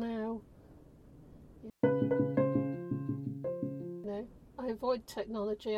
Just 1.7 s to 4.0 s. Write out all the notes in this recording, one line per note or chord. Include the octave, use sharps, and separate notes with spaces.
C#3 B4
C#3
B4
C#3
C#3 C5
C#3
F3
C#3
C#3
C#3
F3 C5
C#3
F3